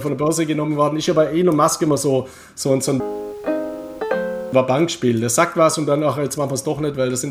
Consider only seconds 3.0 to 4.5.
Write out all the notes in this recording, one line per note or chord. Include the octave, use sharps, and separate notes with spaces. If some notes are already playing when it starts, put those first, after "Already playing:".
Already playing: G#3 C4 D#4 G#4
E3 C4 D#4
A4
F#3 A3 C5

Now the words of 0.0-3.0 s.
von der Börse genommen werden, ist ja bei Elon Musk immer so, so, so ein